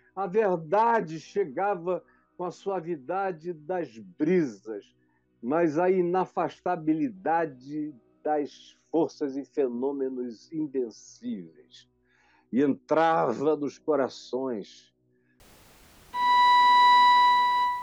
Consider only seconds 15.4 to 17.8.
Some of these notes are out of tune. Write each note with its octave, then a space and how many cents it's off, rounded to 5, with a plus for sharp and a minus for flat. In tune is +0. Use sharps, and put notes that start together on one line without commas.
B5 -5